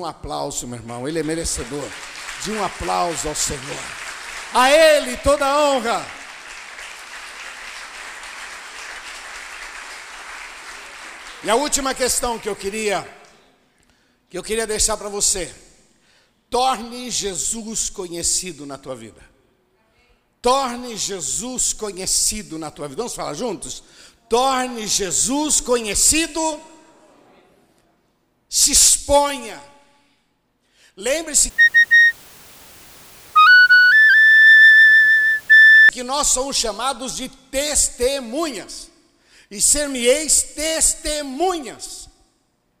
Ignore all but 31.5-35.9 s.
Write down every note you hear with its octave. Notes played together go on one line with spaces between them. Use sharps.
A#6
A#6
A#6
D#6
F#6
F#6
A6
G6
A6
A6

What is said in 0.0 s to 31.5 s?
aplauso, meu irmão, ele é merecedor de um aplauso ao Senhor. A Ele toda honra. E a última questão que eu queria, que eu queria deixar para você Torne Jesus conhecido na tua vida. Torne Jesus conhecido na tua vida. Vamos falar juntos? Torne Jesus conhecido. Se exponha. Lembre-se